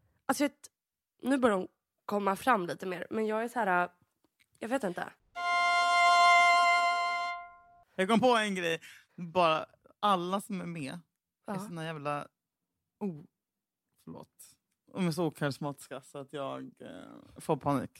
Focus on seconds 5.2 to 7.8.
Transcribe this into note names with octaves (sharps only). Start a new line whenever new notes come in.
F5 C6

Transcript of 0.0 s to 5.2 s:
Alltså jag, nu börjar de komma fram lite mer men jag är så här... Jag vet inte.